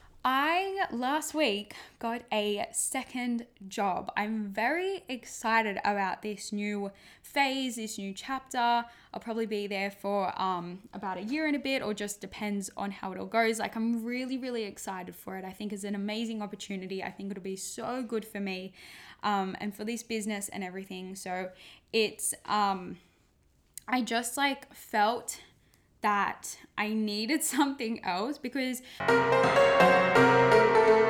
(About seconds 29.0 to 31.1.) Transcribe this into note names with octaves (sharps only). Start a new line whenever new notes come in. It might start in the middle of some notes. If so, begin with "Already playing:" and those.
Already playing: F#1
C3 A#4
C5
C#2
C#5
F#3 C5
C3 A#4
A3 A#4
A4
A3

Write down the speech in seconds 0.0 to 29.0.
I last week got a second job. I'm very excited about this new phase, this new chapter. I'll probably be there for um, about a year and a bit, or just depends on how it all goes. Like, I'm really, really excited for it. I think it's an amazing opportunity. I think it'll be so good for me um, and for this business and everything. So, it's, um, I just like felt that I needed something else because